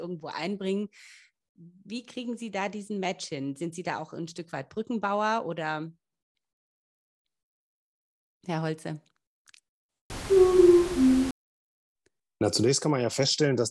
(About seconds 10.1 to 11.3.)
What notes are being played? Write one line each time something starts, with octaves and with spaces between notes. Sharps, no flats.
G4
F#4
F4
C4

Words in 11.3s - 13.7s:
Na, zunächst kann man ja feststellen, dass